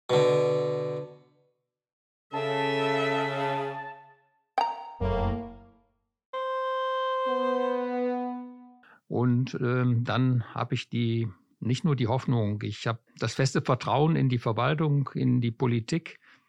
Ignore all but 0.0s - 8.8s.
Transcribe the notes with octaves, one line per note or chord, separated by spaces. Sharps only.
B2 D3
C#3 C#4 A4 E5 A5
G5 A#5
F1 F#2 A2 A#3
C5
B3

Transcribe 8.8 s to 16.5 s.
Und ähm, dann habe ich die nicht nur die Hoffnung, ich habe das feste Vertrauen in die Verwaltung, in die Politik,